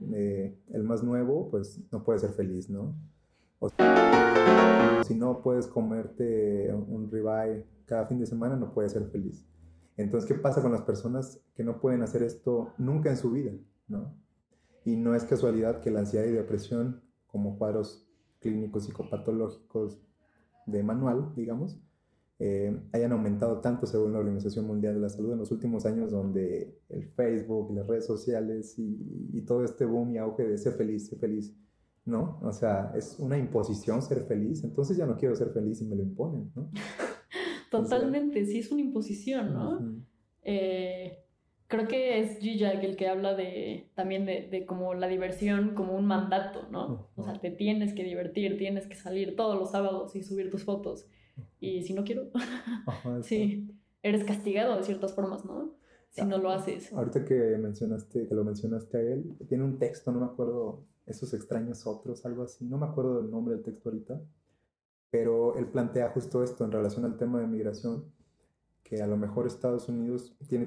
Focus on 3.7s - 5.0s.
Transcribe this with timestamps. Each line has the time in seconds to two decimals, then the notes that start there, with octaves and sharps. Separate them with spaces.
3.79 F#3 A#3 C#4 D#4 F#4
3.96 F4 A4
4.12 A#2 F#4 A#4
4.35 A4 C5
4.46 F#3 A3 C4
4.57 A#4 C#5
4.80 A#2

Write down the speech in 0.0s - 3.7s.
eh, el más nuevo, pues no puedes ser feliz, ¿no? O